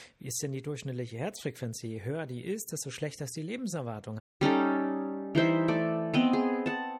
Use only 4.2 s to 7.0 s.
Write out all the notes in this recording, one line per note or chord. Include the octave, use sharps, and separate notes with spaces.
G3 C#4 D#4 A4
E3 D#4 C5 E5
A3 D5
B3 C4 D#5
G#4
F#5 A5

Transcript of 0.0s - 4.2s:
wie ist denn die durchschnittliche Herzfrequenz? Je höher die ist, desto schlechter ist die Lebenserwartung.